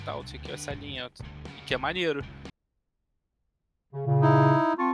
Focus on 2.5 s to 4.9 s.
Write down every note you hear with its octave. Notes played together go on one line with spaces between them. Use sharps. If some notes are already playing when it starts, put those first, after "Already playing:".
C#3
A#2 C#3
D#4 E4
C4 F4 A5 C#6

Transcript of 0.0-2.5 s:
tal, isso aqui, essa linha. Que é maneiro.